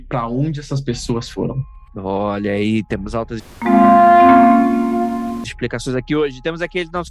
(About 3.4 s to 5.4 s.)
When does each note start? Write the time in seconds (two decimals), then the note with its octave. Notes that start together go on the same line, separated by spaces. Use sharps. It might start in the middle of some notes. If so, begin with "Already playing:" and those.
3.62 A#3
3.66 G#3 C4 F4
4.20 C4
4.29 A#3 C#4
4.92 F4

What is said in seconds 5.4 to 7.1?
explicações aqui hoje. Temos aqui o nosso